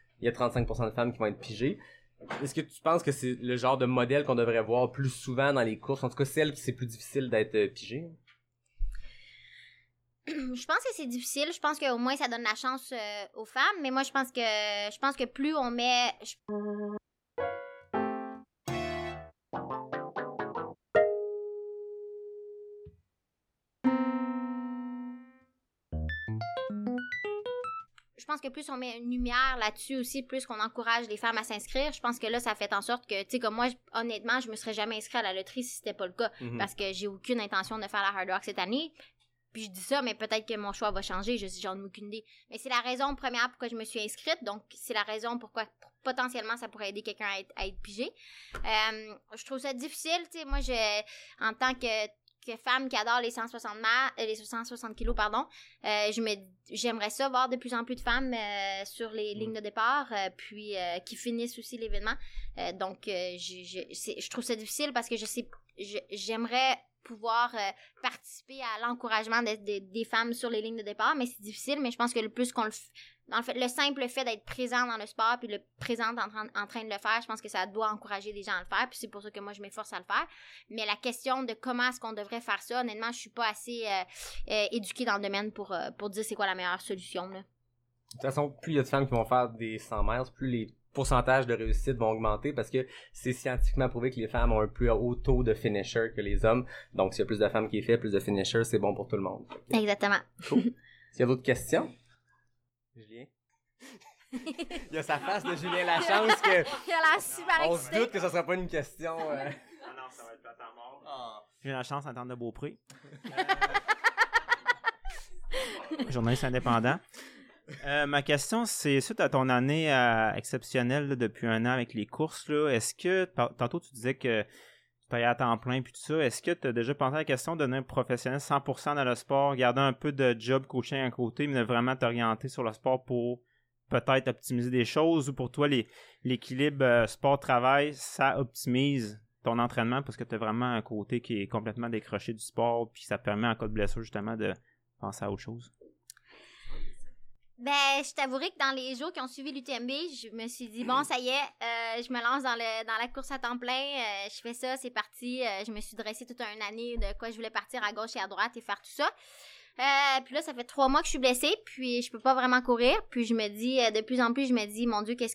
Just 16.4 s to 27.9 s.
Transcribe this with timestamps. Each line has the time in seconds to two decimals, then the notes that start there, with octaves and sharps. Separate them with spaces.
16.49 G#3
17.38 B4 C#5 F5
17.94 A3 C4 G4
18.68 D#2 F4 E5 F#5 C#6
19.53 C2 F2 D#3 F#5 G#5
19.70 C3 A3 A5
19.92 D3 F3 C4 G4 E5 G5
20.16 D3 G#3 B3 C4 G4
20.39 A2 C#3 G#3 F#4
20.55 G#1 E3 B3 A#4
20.95 G#4 A#4 D#5 F5
23.84 B3 C4 A#5
25.93 D#2
26.09 A6
26.28 A2
26.41 F5
26.57 C5
26.70 G#3
26.87 B3
26.98 F#6
27.12 B6
27.25 G#4
27.46 B4
27.64 E6